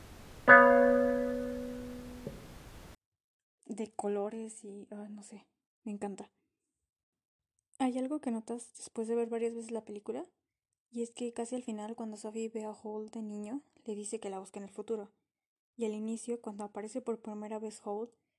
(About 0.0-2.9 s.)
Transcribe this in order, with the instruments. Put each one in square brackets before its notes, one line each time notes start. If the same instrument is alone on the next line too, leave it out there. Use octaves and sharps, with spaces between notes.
[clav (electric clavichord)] B3 C#5 F5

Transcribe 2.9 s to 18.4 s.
de colores y no sé, me encanta. Hay algo que notas después de ver varias veces la película y es que casi al final cuando Sophie ve a Hold de niño le dice que la busca en el futuro y al inicio cuando aparece por primera vez Hold